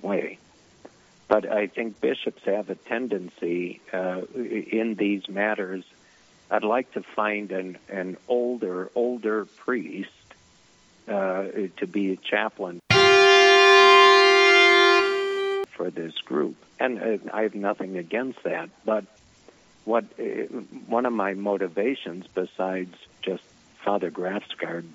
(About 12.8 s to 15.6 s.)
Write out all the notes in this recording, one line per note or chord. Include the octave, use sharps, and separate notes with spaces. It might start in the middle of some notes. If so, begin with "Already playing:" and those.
F4 G4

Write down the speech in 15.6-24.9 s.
for this group. And uh, I have nothing against that. But what uh, one of my motivations, besides just Father Grafsgaard